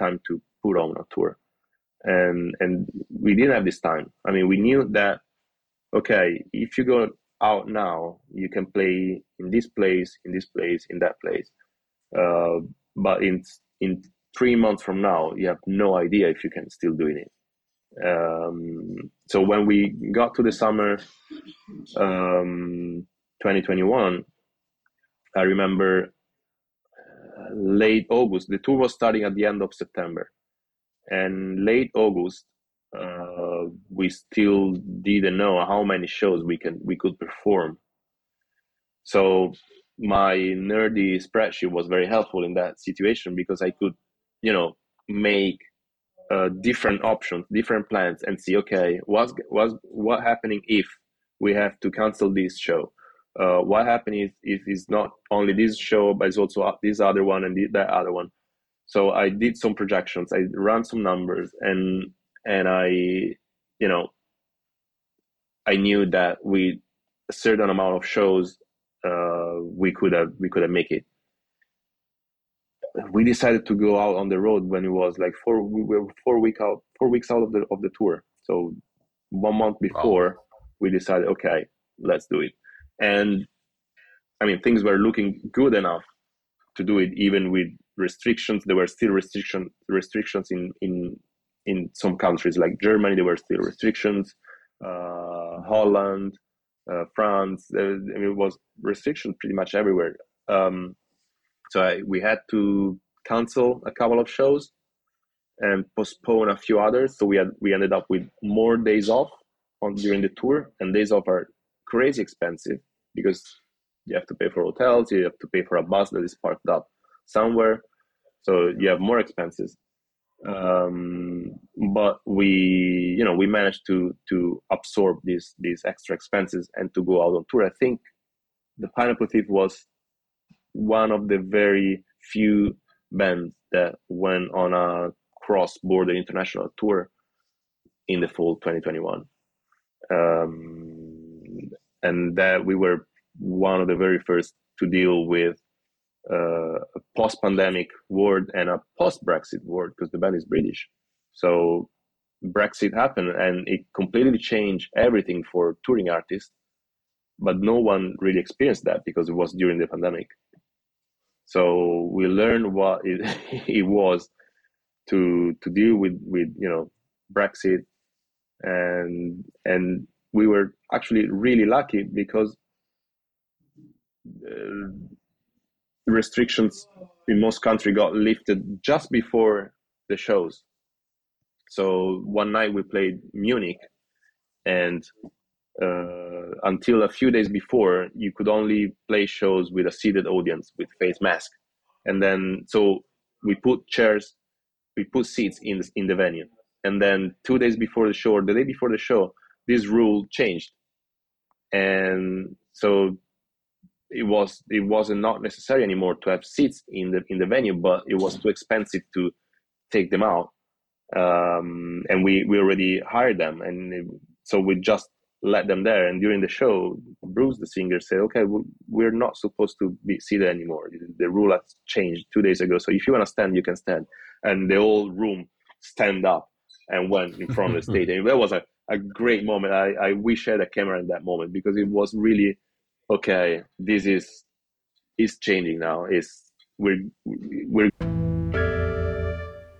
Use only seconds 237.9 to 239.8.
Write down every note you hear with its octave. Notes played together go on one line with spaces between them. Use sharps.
A1 F2 E3
E2 G4 A4 D5 E5 F6 G#6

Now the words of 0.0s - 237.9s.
time to put on a tour, and and we didn't have this time. I mean, we knew that okay, if you go out now, you can play in this place, in this place, in that place, uh, but in in three months from now, you have no idea if you can still doing it Um, so when we got to the summer um, 2021, I remember uh, late August. The tour was starting at the end of September, and late August, uh, we still didn't know how many shows we can we could perform. So my nerdy spreadsheet was very helpful in that situation because I could, you know, make uh, different options, different plans, and see okay, what's what's what happening if we have to cancel this show. Uh, what happens if, if it's not only this show, but it's also this other one and that other one. So I did some projections. I ran some numbers, and and I, you know, I knew that with a certain amount of shows, uh, we could have we could have make it. We decided to go out on the road when it was like four we were four week out four weeks out of the of the tour. So one month before, wow. we decided, okay, let's do it. And I mean, things were looking good enough to do it, even with restrictions. There were still restriction restrictions in in in some countries like Germany. There were still restrictions. Uh, Holland, uh, France. I mean, it was restrictions pretty much everywhere. Um, so I, we had to cancel a couple of shows and postpone a few others. So we had we ended up with more days off on during the tour, and days off are crazy expensive because you have to pay for hotels, you have to pay for a bus that is parked up somewhere, so you have more expenses. Um, but we, you know, we managed to to absorb these these extra expenses and to go out on tour. I think the Pineapple Thief was one of the very few bands that went on a cross-border international tour in the fall 2021 um, and that we were one of the very first to deal with uh, a post-pandemic world and a post-brexit world because the band is british. So brexit happened and it completely changed everything for touring artists but no one really experienced that because it was during the pandemic so we learned what it, it was to to deal with with you know Brexit, and and we were actually really lucky because uh, restrictions in most countries got lifted just before the shows. So one night we played Munich, and uh, until a few days before, you could only play shows with a seated audience with face mask, and then so we put chairs we put seats in the, in the venue. And then two days before the show or the day before the show, this rule changed. And so it was it wasn't not necessary anymore to have seats in the in the venue, but it was too expensive to take them out. Um, and we we already hired them, and it, so we just let them there. And during the show, Bruce, the singer, said, "Okay, we're not supposed to be seated anymore. The rule has changed two days ago. So if you want to stand, you can stand." And the whole room stand up and went in front of the stage. And that was a, a great moment. I, I wish I had a camera in that moment because it was really okay. This is is changing now. Is we're we're